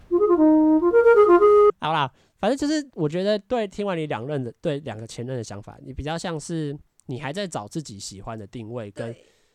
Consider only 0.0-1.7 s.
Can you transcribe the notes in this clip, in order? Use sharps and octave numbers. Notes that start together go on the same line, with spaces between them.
F4
G#4
F4
D#4
F4
A#4
A#4
G#4
F4
G#4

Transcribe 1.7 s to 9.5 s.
好啦，反正就是我觉得，对，听完你两任的，对两个前任的想法，你比较像是你还在找自己喜欢的定位，跟对